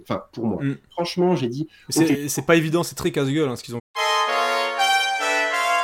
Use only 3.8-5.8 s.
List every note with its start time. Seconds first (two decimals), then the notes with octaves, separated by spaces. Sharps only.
3.96 A4 A#4 D#5 G#5 C6
4.27 B3 F4 A4 A#4 C#5 F5
4.78 G5
5.20 D4 A4 B4 E5
5.51 C#5 F5 C6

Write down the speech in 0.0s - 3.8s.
Enfin pour moi. Mm. franchement j'ai dit C'est ok, c'est pas évident, c'est très casse-gueule hein, ce qu'ils ont